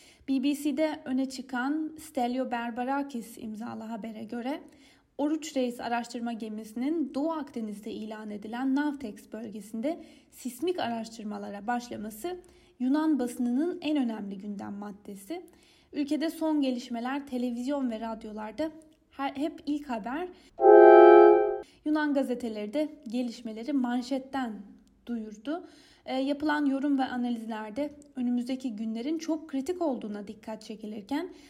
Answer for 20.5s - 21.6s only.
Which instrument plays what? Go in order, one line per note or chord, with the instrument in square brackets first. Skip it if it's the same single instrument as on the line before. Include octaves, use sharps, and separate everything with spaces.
[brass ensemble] F4 F#4 G#4 C5 E5 G5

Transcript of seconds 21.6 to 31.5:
Yunan gazeteleri de gelişmeleri manşetten duyurdu. E, yapılan yorum ve analizlerde önümüzdeki günlerin çok kritik olduğuna dikkat çekilirken